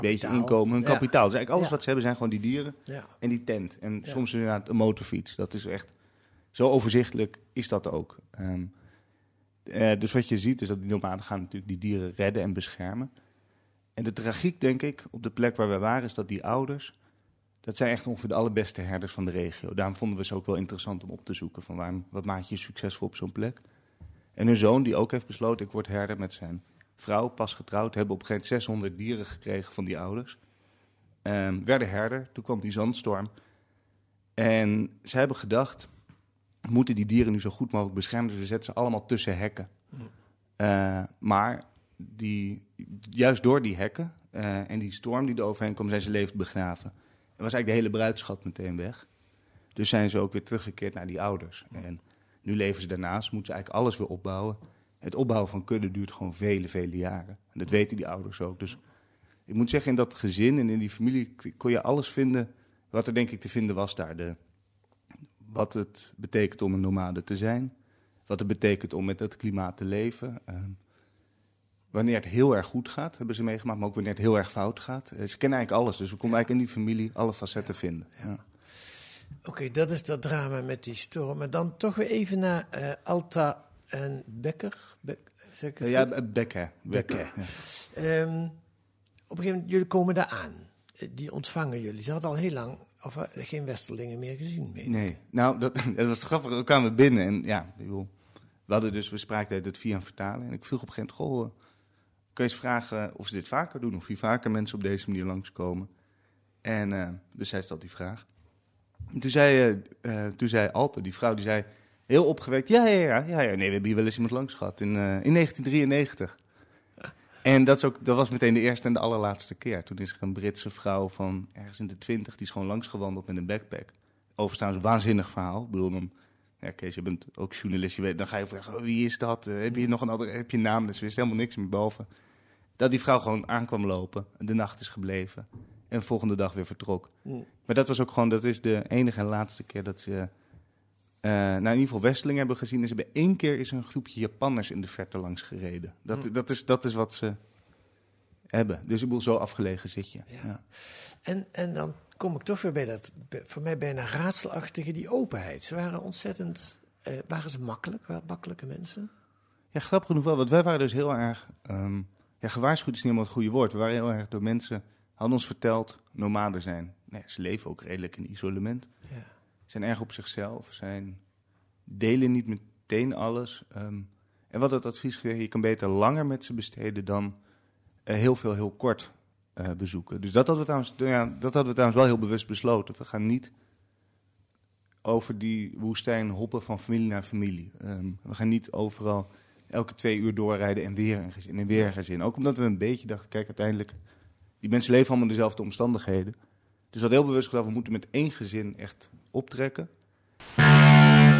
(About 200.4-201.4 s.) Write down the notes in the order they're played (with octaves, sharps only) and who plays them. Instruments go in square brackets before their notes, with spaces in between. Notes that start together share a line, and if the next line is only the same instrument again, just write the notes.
[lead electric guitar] D2